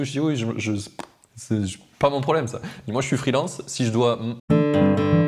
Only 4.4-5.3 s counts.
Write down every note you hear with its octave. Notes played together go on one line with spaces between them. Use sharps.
D3 E3 A3
G2
G3 C4
D3
E3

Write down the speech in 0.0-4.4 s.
Je dis oui je, pas mon problème ça. moi je suis freelance, si je dois